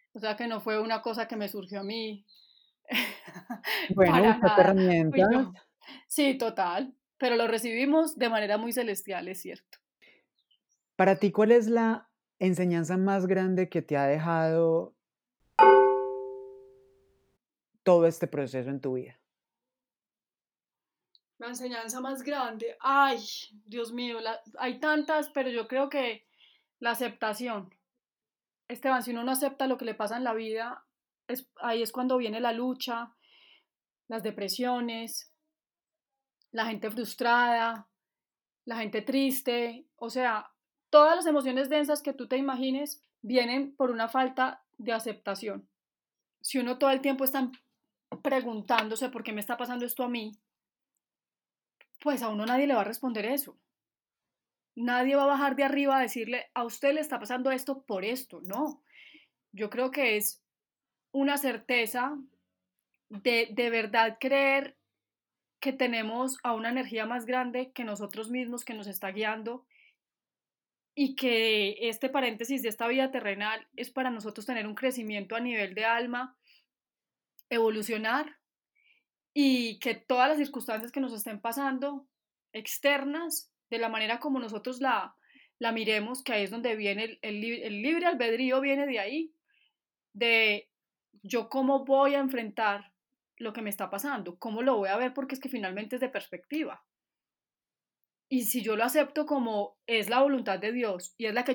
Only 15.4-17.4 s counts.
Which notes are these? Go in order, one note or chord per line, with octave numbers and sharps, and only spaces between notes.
G4 C5 A5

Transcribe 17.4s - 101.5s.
todo este proceso en tu vida? La enseñanza más grande, ay, Dios mío, hay tantas, pero yo creo que la aceptación. Esteban, si uno no acepta lo que le pasa en la vida, ahí es cuando viene la lucha, las depresiones, la gente frustrada, la gente triste, o sea, todas las emociones densas que tú te imagines vienen por una falta de aceptación. Si uno todo el tiempo está preguntándose por qué me está pasando esto a mí, pues a uno nadie le va a responder eso. Nadie va a bajar de arriba a decirle, a usted le está pasando esto por esto. No, yo creo que es una certeza de, de verdad creer que tenemos a una energía más grande que nosotros mismos que nos está guiando y que este paréntesis de esta vida terrenal es para nosotros tener un crecimiento a nivel de alma, evolucionar y que todas las circunstancias que nos estén pasando externas, de la manera como nosotros la, la miremos, que ahí es donde viene el, libre albedrío, viene de ahí, de yo cómo voy a enfrentar lo que me está pasando, cómo lo voy a ver, porque es que finalmente es de perspectiva. Y si yo lo acepto como es la voluntad de Dios y es la que